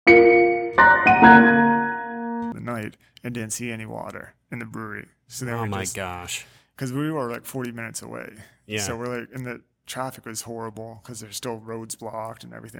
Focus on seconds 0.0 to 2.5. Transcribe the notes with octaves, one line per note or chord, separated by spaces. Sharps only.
F4 A#4 C#7
A#5 C6 F#6 A6 A#6
F#5 D#7
A#3 A#5 F#6 G#6